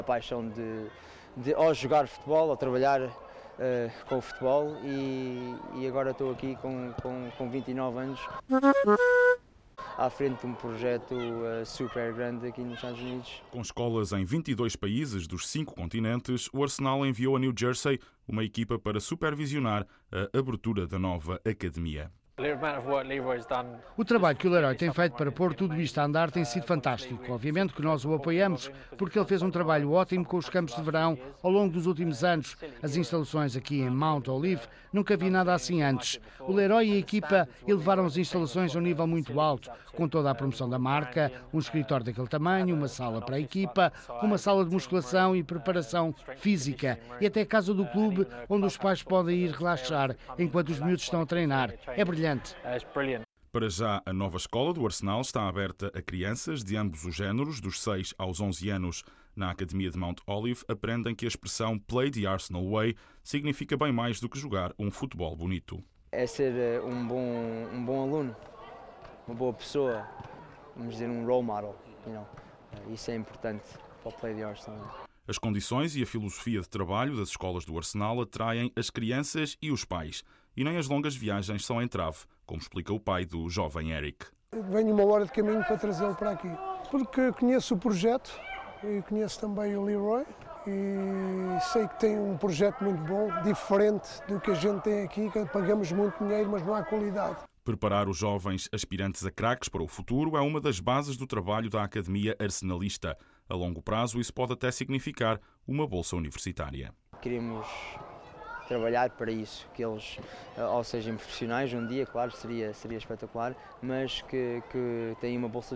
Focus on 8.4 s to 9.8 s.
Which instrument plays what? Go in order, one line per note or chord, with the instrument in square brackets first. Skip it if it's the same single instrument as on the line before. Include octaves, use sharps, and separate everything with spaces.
[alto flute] C4
C#4
C#5
G#3
B4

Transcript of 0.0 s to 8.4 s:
a paixão de, de, ao jogar futebol, ao trabalhar com o futebol e, e agora estou aqui com, com, com, 29 anos